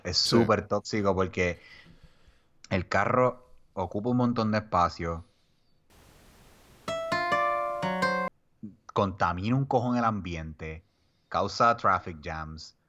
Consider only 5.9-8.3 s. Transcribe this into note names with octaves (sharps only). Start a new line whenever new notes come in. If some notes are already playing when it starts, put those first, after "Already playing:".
E5
F4
D5
F#3
C5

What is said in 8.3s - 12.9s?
contamina un cojón el ambiente, causa traffic jams.